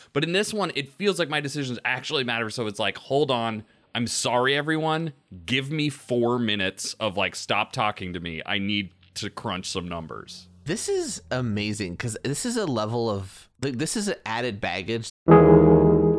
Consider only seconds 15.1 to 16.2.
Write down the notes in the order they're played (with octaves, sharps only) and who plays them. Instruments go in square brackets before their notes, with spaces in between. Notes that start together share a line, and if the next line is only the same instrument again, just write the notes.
[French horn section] D#2 [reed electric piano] E3 G#3 G#4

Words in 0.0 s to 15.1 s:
But in this one, it feels like my decisions actually matter. So it's like, hold on. I'm sorry, everyone. Give me four minutes of like, stop talking to me. I need to crunch some numbers. This is amazing because this is a level of like this is an added baggage